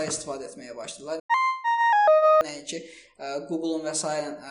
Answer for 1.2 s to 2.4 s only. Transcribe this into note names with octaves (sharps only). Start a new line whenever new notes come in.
A#5
C6
A#5
A#5
G#5
D#5
D#5